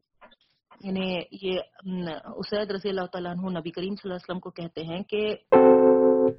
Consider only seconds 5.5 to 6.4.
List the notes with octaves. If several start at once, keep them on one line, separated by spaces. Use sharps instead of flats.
C4 F#4 A4 C5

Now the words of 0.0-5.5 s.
یعنی یہ اسید رضی اللہ تعالیٰ عنہ نبی کریم صلی اللہ علیہ وسلم کو کہتے ہیں کہ،